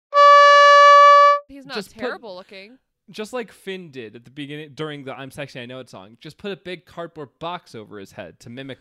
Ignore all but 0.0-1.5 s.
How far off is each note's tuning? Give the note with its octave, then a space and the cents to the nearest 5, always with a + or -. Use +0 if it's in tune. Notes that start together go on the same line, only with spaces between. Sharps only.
D5 -35